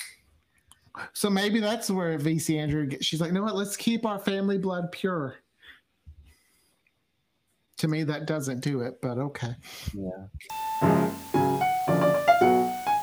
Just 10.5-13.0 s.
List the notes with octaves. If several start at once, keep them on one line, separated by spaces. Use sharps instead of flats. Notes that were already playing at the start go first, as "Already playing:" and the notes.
Already playing: A5
F#1 F#2 F3 G#3
C#2 C#3 F#3 G#5
F#5
F#1 F#2 D3 F3 D5
D5
D5
F5
B1 B2 F#3 F#5
G#5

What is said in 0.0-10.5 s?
So maybe that's where VC Andrew gets, she's like, you know what, let's keep our family blood pure. To me, that doesn't do it, but okay. Yeah.